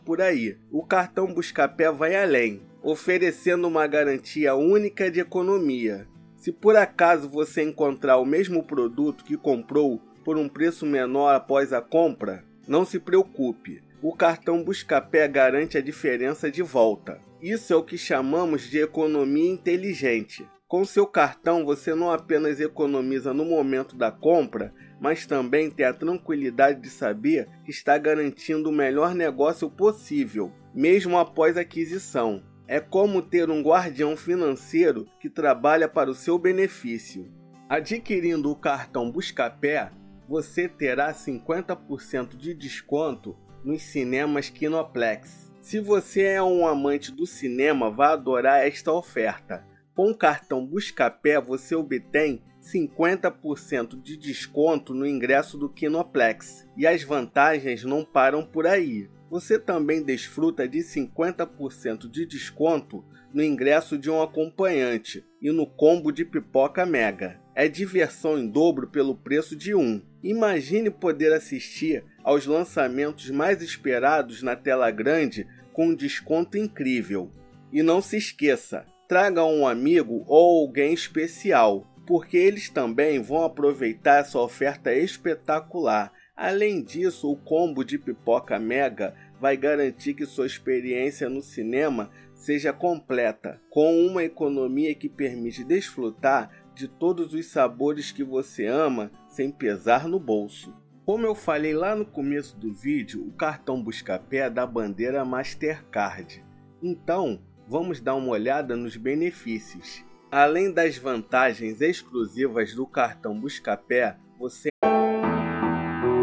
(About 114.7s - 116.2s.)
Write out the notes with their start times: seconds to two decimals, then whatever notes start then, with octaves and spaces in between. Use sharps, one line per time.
114.83 A3 G5
115.23 E2
115.62 E2
116.02 B2